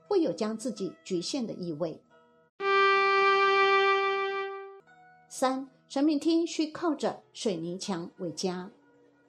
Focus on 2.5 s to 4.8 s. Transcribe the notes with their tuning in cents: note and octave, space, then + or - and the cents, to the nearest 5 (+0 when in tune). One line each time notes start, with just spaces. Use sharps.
G4 +0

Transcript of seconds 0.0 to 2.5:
会有将自己局限的意味。